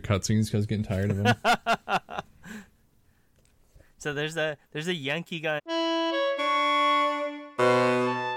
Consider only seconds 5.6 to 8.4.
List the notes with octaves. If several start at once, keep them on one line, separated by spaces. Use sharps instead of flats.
E4
C#5
D4 C#6
B2 C5
A5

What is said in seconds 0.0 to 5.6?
cutscenes because I was getting tired of them. So there's a there's a Yankee guy